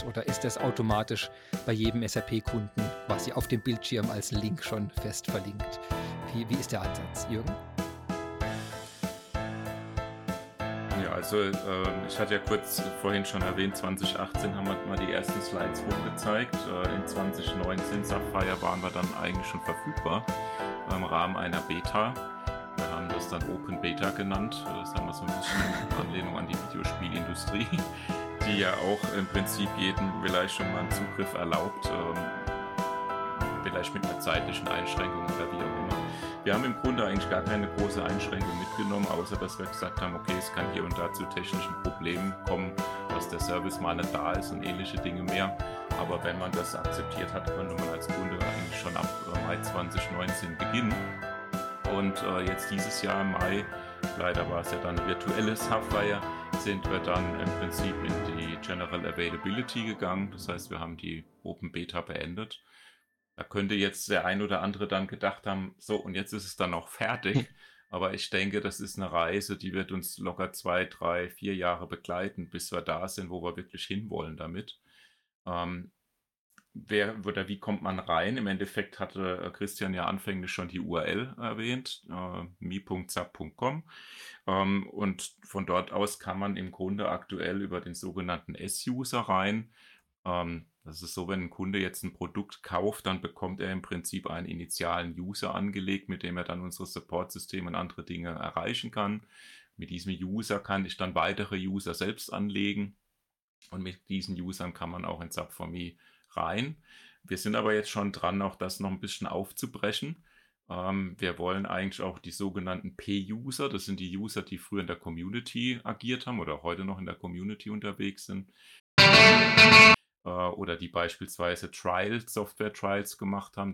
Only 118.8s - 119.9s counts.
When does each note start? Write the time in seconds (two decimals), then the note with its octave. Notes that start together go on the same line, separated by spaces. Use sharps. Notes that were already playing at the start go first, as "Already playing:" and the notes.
118.99 G3
119.14 A3
119.58 A3
119.72 A3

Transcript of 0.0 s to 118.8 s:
Oder ist das automatisch bei jedem SAP-Kunden, was ihr auf dem Bildschirm als Link schon fest verlinkt? Wie, wie ist der Ansatz, Jürgen? Ja, also äh, ich hatte ja kurz vorhin schon erwähnt, 2018 haben wir mal die ersten Slides rumgezeigt. Äh, in 2019 Sapphire waren wir dann eigentlich schon verfügbar im Rahmen einer Beta. Wir haben das dann Open Beta genannt. Das haben wir so ein bisschen in Anlehnung an die Videospielindustrie. die ja auch im Prinzip jeden vielleicht schon mal einen Zugriff erlaubt, ähm, vielleicht mit einer zeitlichen Einschränkung oder wie auch immer. Wir haben im Grunde eigentlich gar keine große Einschränkung mitgenommen, außer dass wir gesagt haben, okay, es kann hier und da zu technischen Problemen kommen, dass der Service mal nicht da ist und ähnliche Dinge mehr. Aber wenn man das akzeptiert hat, konnte man als Kunde eigentlich schon ab äh, Mai 2019 beginnen. Und äh, jetzt dieses Jahr im Mai, leider war es ja dann virtuelles Sapphire, sind wir dann im Prinzip in die General Availability gegangen. Das heißt, wir haben die Open Beta beendet. Da könnte jetzt der ein oder andere dann gedacht haben, so, und jetzt ist es dann auch fertig. Aber ich denke, das ist eine Reise, die wird uns locker zwei, drei, vier Jahre begleiten, bis wir da sind, wo wir wirklich hinwollen damit. Ähm, wer oder wie kommt man rein? Im Endeffekt hatte äh, Christian ja anfänglich schon die URL erwähnt, äh, mi.zap.com. Ähm, und von dort aus kann man im Grunde aktuell über den sogenannten S-User rein. Ähm, das ist so, wenn ein Kunde jetzt ein Produkt kauft, dann bekommt er im Prinzip einen initialen User angelegt, mit dem er dann unsere Support-Systeme und andere Dinge erreichen kann. Mit diesem User kann ich dann weitere User selbst anlegen. Und mit diesen Usern kann man auch in SAP4Me rein. Wir sind aber jetzt schon dran, auch das noch ein bisschen aufzubrechen. Ähm, wir wollen eigentlich auch die sogenannten P-User, das sind die User, die früher in der Community agiert haben oder heute noch in der Community unterwegs sind